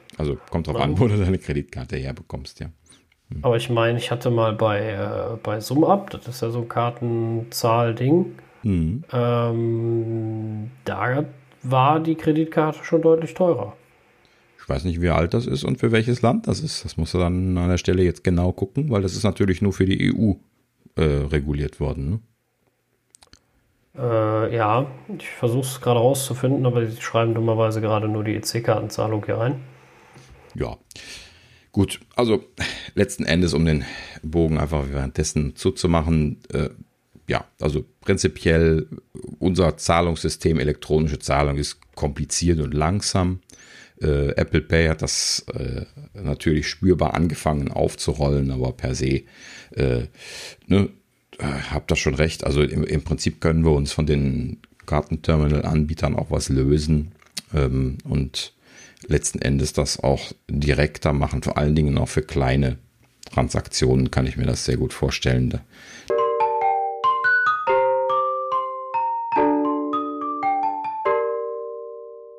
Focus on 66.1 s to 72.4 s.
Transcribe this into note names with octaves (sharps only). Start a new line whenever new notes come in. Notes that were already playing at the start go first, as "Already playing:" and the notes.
Already playing: G4 A#4 D5
C6
A5
G5
C6
F#6
D#6
G4 C5 A#5
D6
C6
A#5
A#5
D4 F#4 A4 D5 A5
C6
D#6
D6
G5
A5
A5
G4 A#4 D5 C6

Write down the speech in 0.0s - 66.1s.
Also kommt drauf an, wo du deine Kreditkarte herbekommst, ja. Hm. Aber ich meine, ich hatte mal bei, äh, bei SumUp, das ist ja so ein Kartenzahl-Ding, hm. ähm, da war die Kreditkarte schon deutlich teurer. Ich weiß nicht, wie alt das ist und für welches Land das ist. Das musst du dann an der Stelle jetzt genau gucken, weil das ist natürlich nur für die EU äh, reguliert worden. Ne? Äh, ja, ich versuche es gerade rauszufinden, aber sie schreiben dummerweise gerade nur die EC-Kartenzahlung hier rein. Ja, gut. Also letzten Endes, um den Bogen einfach währenddessen zuzumachen, äh, ja, also prinzipiell unser Zahlungssystem, elektronische Zahlung ist kompliziert und langsam. Äh, Apple Pay hat das äh, natürlich spürbar angefangen aufzurollen, aber per se äh, ne, äh, habt das schon recht. Also im, im, Prinzip können wir uns von den Kartenterminal-Anbietern auch was lösen ähm, und letzten Endes das auch direkter machen. Vor allen Dingen auch für kleine Transaktionen kann ich mir das sehr gut vorstellen,